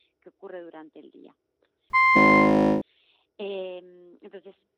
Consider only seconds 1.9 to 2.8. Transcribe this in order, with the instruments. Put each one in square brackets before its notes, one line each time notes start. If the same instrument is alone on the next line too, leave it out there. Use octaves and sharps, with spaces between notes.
[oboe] C6
[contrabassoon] G#1